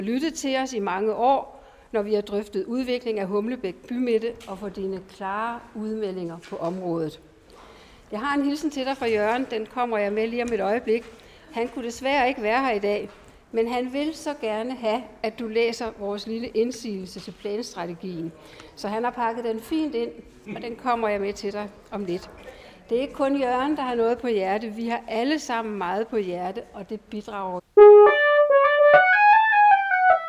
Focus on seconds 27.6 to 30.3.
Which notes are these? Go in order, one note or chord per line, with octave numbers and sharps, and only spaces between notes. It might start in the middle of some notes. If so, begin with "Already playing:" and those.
G#4
D5
C#5
D5
D5
F#5
G#5
A5
G#5
G5
F#5
E5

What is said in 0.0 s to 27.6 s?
lyttet til os i mange år, når vi har drøftet udvikling af Humlebæk Bymidte og for dine klare udmeldinger på området. Jeg har en hilsen til dig fra Jørgen, den kommer jeg med lige om et øjeblik. Han kunne desværre ikke være her i dag, men han vil så gerne have, at du læser vores lille indsigelse til planstrategien. Så han har pakket den fint ind, og den kommer jeg med til dig om lidt. Det er ikke kun Jørgen, der har noget på hjerte. Vi har alle sammen meget på hjerte, og det bidrager